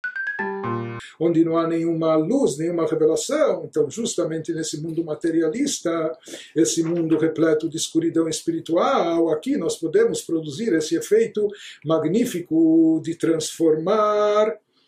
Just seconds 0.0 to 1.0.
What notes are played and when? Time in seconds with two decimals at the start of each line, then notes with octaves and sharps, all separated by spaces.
0.04 F#6
0.16 G6
0.27 G#6
0.39 G3 A5 A6
0.63 A#2